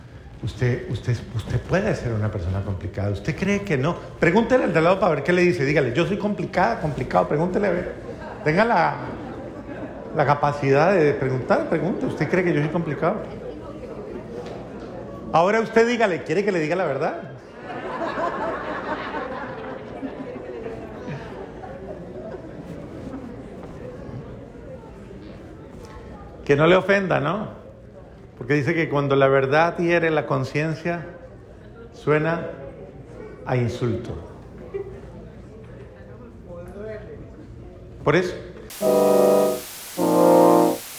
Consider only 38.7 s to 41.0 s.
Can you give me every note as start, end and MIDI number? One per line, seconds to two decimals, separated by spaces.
38.82 39.57 38
38.82 39.57 55
38.82 39.57 66
38.82 39.57 71
38.82 39.57 75
39.99 40.70 46
39.99 40.70 53
39.99 40.70 60
39.99 40.70 63